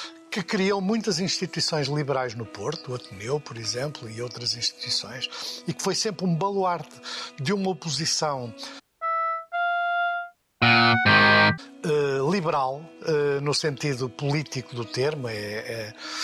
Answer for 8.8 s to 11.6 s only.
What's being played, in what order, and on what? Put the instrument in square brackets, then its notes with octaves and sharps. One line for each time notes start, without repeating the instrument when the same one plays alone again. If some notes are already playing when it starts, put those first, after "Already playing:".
[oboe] E5
F5
[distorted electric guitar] A#2 [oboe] F#5
[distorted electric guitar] G#2 D#3 [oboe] G4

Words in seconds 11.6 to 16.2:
uh, liberal, uh, no sentido político do termo, é,